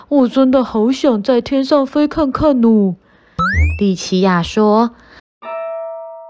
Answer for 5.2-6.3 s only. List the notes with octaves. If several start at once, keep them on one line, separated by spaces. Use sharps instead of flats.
E5 A5 A#5 D6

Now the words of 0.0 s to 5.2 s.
我真的好想在天上飞看看哦。”丽奇亚说